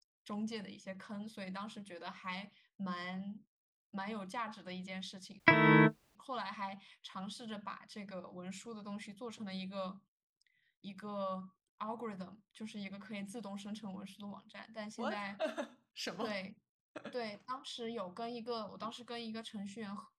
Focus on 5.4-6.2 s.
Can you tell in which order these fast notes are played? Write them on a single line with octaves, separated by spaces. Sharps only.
E4 D#3 A3